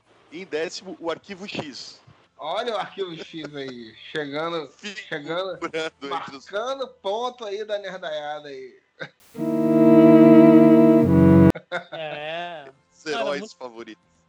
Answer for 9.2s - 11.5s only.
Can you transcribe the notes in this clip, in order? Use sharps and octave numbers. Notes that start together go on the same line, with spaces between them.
D#3 A#3 E4
F#2 C#3 E3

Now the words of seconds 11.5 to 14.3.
É. heróis muito- favoritos.